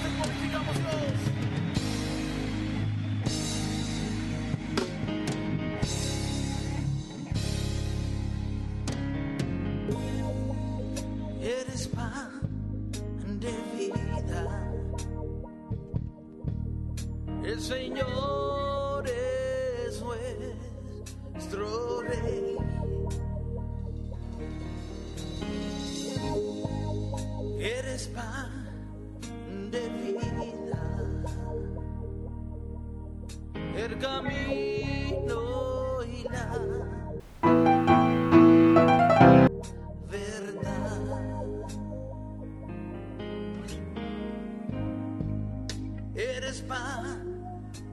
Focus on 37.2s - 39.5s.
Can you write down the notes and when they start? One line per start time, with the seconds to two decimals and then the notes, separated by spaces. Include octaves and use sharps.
37.43 A2 E3 B3 E4 B5
37.66 G5
37.87 A2 E3 B3 E4 G5
38.32 A2 E3 B3 E4
38.76 A2 E3 B3 E4 E5
38.88 G5
38.99 F5
39.10 E5
39.16 G5
39.20 E2 C3 G3 C4 E4 F5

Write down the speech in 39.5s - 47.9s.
verdad. eres pan